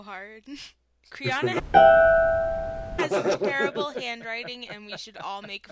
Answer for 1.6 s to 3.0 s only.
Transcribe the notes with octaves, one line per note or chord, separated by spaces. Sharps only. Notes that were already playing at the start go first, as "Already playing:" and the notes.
E5 F#5 G5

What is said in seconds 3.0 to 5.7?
has terrible handwriting, and we should all make